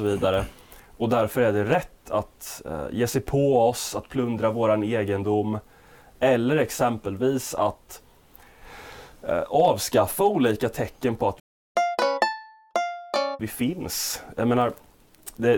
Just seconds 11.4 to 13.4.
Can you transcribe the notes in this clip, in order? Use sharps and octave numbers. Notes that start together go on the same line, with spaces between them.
F5
C#4 B4
A5
F5
C#4 D5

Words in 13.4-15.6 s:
vi finns. Jag menar, det,